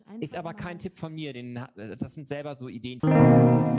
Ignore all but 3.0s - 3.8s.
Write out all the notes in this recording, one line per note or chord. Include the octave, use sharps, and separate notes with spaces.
B2 D#3 A#3 C4 D#4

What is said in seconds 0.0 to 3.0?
Einfach Ist aber mal. kein Tipp von mir, den, das sind selber so Ideen,